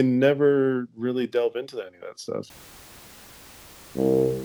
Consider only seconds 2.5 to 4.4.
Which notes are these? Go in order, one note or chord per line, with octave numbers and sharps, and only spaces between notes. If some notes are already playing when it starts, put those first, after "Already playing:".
C2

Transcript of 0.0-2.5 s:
never really delve into any of that stuff